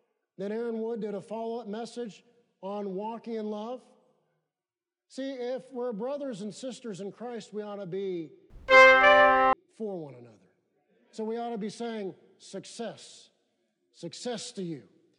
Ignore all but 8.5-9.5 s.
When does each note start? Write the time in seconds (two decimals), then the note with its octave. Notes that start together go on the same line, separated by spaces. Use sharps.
8.69 C4 G4 C5
9.01 D5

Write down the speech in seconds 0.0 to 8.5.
Then Aaron Wood did a follow up message on walking in love. See, if we're brothers and sisters in Christ, we ought to be